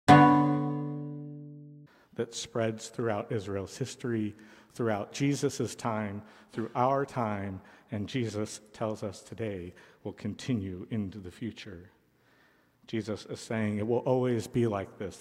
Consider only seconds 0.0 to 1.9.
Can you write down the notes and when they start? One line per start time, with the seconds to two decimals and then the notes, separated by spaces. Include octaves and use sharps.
0.08 D3 B3 C#5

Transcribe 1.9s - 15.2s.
that spreads throughout Israel's history, throughout Jesus' time, through our time, and Jesus tells us today will continue into the future. Jesus is saying it will always be like this.